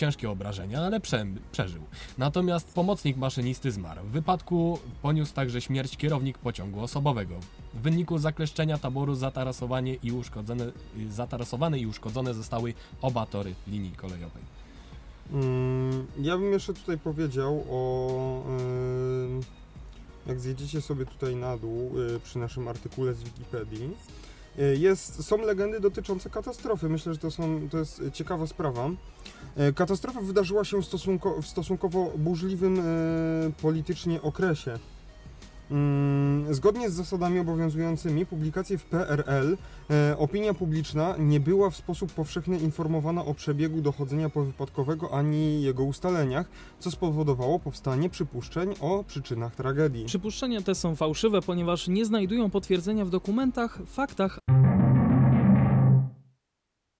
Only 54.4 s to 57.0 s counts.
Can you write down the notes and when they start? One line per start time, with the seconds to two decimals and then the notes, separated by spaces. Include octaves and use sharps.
54.48 C3
54.63 F2 F#3 G#3
54.79 C3 G#3 A#3
54.94 F2 A3 B3
55.09 C3 A#3 C4
55.20 G#3 A#3
55.25 E2
55.32 G#3 A#3
55.40 C3 G3 A3
55.55 E2 F#3 G#3
55.71 C3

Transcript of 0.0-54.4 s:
ciężkie obrażenia, ale prze przeżył. Natomiast pomocnik maszynisty zmarł. W wypadku poniósł także śmierć kierownik pociągu osobowego. W wyniku zakleszczenia taboru zatarasowanie i uszkodzone, zatarasowane i uszkodzone zostały oba tory linii kolejowej. Mm, Ja bym jeszcze tutaj powiedział o. Jak zjedziecie sobie tutaj na dół y, przy naszym artykule z Wikipedii, y, jest, są legendy dotyczące katastrofy. Myślę, że to, są, to jest ciekawa sprawa. Y, Katastrofa wydarzyła się w, stosunko, w stosunkowo burzliwym politycznie okresie. Mm, Zgodnie z zasadami obowiązującymi publikacje w PRL e, opinia publiczna nie była w sposób powszechny informowana o przebiegu dochodzenia powypadkowego ani jego ustaleniach, co spowodowało powstanie przypuszczeń o przyczynach tragedii. Przypuszczenia te są fałszywe, ponieważ nie znajdują potwierdzenia w dokumentach, faktach